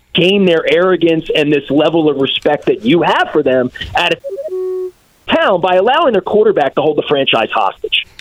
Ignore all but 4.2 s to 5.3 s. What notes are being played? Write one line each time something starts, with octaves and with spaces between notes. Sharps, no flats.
C#5
G4
C#5
D#5
F#4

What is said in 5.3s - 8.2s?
town by allowing their quarterback to hold the franchise hostage.